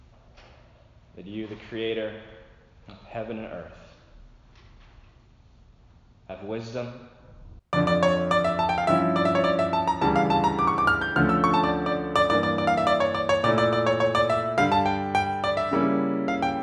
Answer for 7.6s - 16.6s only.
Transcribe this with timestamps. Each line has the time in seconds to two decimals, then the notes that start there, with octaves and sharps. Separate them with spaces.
7.73 F2 D3 F3 D5
7.87 D5
8.03 C#5
8.31 D5
8.44 E5
8.59 A5
8.69 G5
8.78 F5
8.87 G2 F3 C#4 E4 E5
9.16 D5
9.25 E5
9.35 C#5
9.44 D5
9.59 E5
9.73 A5
9.87 A#5
10.01 D2 C#3 E3 G3 A5
10.16 F5
10.30 A5
10.44 A#5
10.59 D6
10.67 C#6
10.78 D6
10.87 F6
11.01 G6
11.16 D2 D3 F3 A3 C#4 F6
11.29 E6
11.44 C#6
11.54 A5
11.64 D5
11.86 D5
12.16 D5
12.30 G2 E3 A#3 D5
12.43 D5
12.58 D5
12.67 F5
12.77 E5
12.87 D5
13.00 C#5
13.15 D5
13.29 C#5
13.43 A#2 A3 E4 D5
13.58 D5
13.73 D5
13.86 C#5
14.00 C#5
14.15 D5
14.30 E5
14.58 G2 D3 G3 F5
14.72 A5
14.86 G5
15.15 G5
15.44 D5
15.57 E5
15.71 C#3 G3 A#3 C#4 E4
16.28 F5
16.42 G5